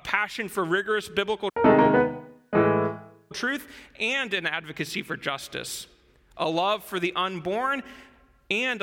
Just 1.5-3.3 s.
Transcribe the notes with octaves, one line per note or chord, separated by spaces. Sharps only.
A#4
C3 D#3 G#3 A3 A4
A#3 A#4
B3 B4
A2 E3 G#3